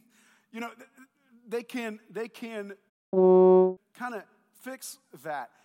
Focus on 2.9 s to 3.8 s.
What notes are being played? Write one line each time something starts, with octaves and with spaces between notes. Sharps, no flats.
F#3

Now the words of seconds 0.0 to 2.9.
you know, they can, they can